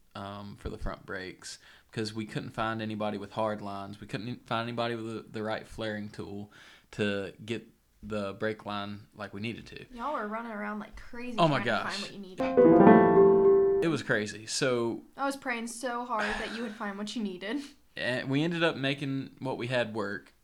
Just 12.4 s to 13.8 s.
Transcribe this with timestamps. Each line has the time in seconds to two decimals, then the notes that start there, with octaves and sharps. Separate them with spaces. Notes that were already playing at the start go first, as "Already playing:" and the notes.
Already playing: C4 F5
12.57 B3 G4
12.65 E3
12.72 F3
12.80 G3
12.87 A3 F5
13.16 G4
13.45 G4